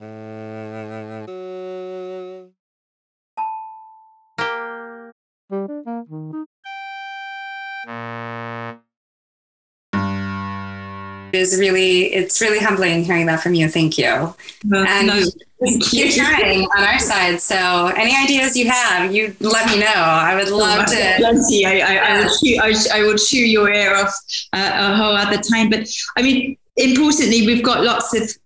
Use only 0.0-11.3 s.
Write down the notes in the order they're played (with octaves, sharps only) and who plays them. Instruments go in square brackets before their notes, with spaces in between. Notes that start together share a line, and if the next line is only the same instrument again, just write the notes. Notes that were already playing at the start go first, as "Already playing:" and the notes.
[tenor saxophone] A2
F#3
[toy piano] A5 B5
[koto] A#3 G4
[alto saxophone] G3
D4
A#3
D#3
D#4
[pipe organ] G5
A#2
[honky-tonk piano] G2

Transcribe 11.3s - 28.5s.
is really it's really humbling hearing that from you. Thank you. And no, you're trying on our side. So any ideas you have, you let me know. I would love oh, to. Plenty. I, I, I, would chew, I, I would chew your ear off uh, a whole other time. But I mean, importantly, we've got lots of